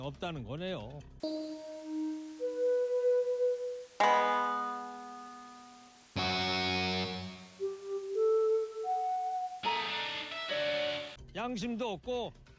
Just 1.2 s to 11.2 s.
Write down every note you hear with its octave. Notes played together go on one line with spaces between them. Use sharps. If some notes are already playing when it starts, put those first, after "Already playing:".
D#4
B4
G#3 B3
F#2 F#4
G4
A4
F#5
A3 G#4 A4 A#5
D4 D#4
E5
D4 F#4 C#5 D5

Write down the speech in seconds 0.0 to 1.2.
없다는 거네요.